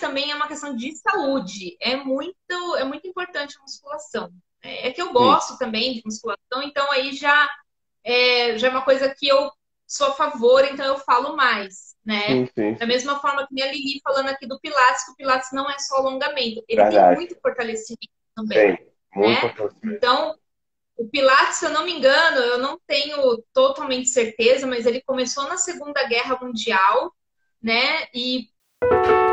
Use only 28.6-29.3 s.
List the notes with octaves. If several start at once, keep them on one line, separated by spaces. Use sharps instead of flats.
B4
F#4 A4
F#4 A4